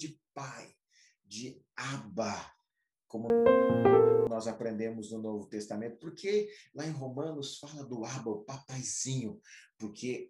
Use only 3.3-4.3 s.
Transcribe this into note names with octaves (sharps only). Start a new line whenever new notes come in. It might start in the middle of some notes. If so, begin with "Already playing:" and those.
Already playing: A#3
C4 C5
A#2
G4
A#3 A4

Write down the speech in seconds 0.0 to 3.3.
de Pai, de Abba, como